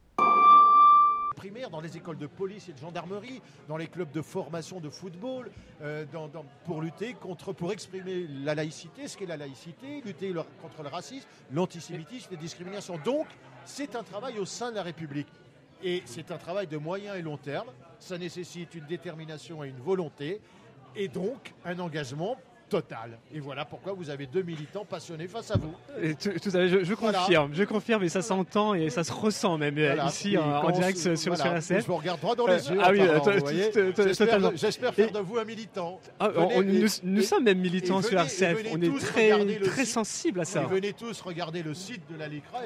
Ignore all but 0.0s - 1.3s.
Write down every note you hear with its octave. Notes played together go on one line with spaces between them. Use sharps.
D6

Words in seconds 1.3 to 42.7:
primaires, dans les écoles de police et de gendarmerie, dans les clubs de formation de football, euh, pour lutter contre, pour exprimer la laïcité, ce qu'est la laïcité, lutter contre le racisme, l'antisémitisme, les discriminations. Donc, c'est un travail au sein de la République. Et c'est un travail de moyen et long terme. Ça nécessite une détermination et une volonté, et donc un engagement Et voilà pourquoi vous avez deux militants passionnés face à vous. tout, je, confirme, je confirme, et ça s'entend et ça se ressent même euh, ici en, direct sur, sur la scène. Je vous regarde droit dans les euh, yeux. ah oui, j'espère faire de vous un militant. Ah, nous, sommes même militants sur RCF. On est très, très sensibles à ça. venez tous regarder le site de la LICRA